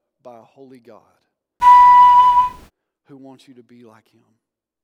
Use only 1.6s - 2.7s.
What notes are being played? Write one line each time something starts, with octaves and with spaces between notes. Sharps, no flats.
B5